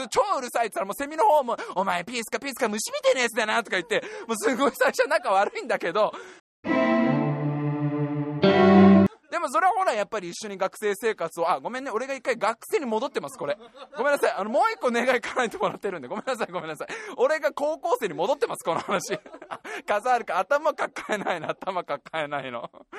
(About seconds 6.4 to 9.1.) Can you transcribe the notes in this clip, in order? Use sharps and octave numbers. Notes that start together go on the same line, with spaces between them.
A#3 C4 E4
D3
G2 G3 E4 F#4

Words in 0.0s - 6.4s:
超うるさいっつったらもうセミの方も、お前ピースかピースか虫みてえなやつだなとか言って、もうすごい最初は仲悪いんだけど、